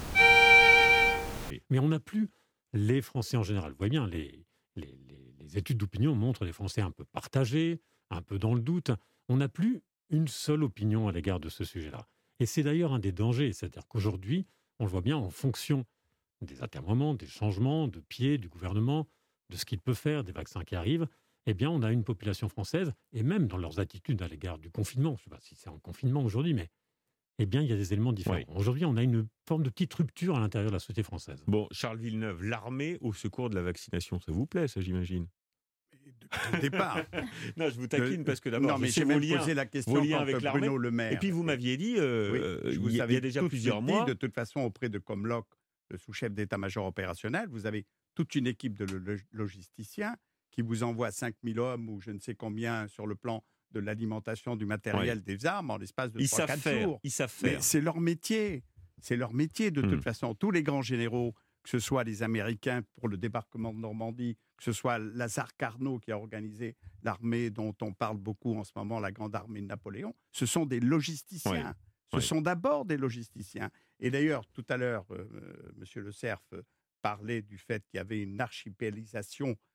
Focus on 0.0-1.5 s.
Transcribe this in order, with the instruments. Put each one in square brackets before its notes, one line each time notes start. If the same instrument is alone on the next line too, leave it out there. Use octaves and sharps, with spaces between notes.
[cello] A#4 G5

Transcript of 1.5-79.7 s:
Mais on n'a plus les Français en général. Vous voyez bien, les, les, les études d'opinion montrent les Français un peu partagés, un peu dans le doute. On n'a plus une seule opinion à l'égard de ce sujet-là. Et c'est d'ailleurs un des dangers, c'est-à-dire qu'aujourd'hui, on le voit bien en fonction des atermoiements, des changements de pied du gouvernement, de ce qu'il peut faire, des vaccins qui arrivent, eh bien, on a une population française, et même dans leurs attitudes à l'égard du confinement, je ne sais pas si c'est en confinement aujourd'hui, mais eh bien, il y a des éléments différents. Aujourd'hui, on a une forme de petite rupture à l'intérieur de la société française. Bon, Charles Villeneuve, l'armée au secours de la vaccination, ça vous plaît, ça, j'imagine? Départ. non, je vous taquine parce que d'abord, je sais vos liens, posé la question avec Bruno Le Maire. Et puis vous m'aviez dit, euh, il y, a déjà plusieurs mois. Dit, de toute façon, auprès de Comlock, le sous-chef d'état-major opérationnel, vous avez toute une équipe de logisticiens qui vous envoie 5000 hommes ou je ne sais combien sur le plan de l'alimentation, du matériel, des armes en l'espace de 3-4 jours. Ils savent faire. C'est leur métier. C'est leur métier de toute hmm. façon. Tous les grands généraux que ce soit les Américains pour le débarquement de Normandie, que ce soit Lazare Carnot qui a organisé l'armée dont on parle beaucoup en ce moment, la grande armée de Napoléon, ce sont des logisticiens. Ce sont d'abord des logisticiens. Et d'ailleurs, tout à l'heure, M. Euh, Monsieur Le Cerf parlait du fait qu'il y avait une archipélisation